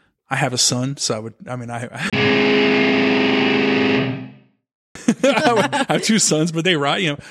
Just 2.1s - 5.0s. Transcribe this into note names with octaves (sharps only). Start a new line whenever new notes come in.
C3 G#3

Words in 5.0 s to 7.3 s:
I, would- I have two sons, but they ride, you know.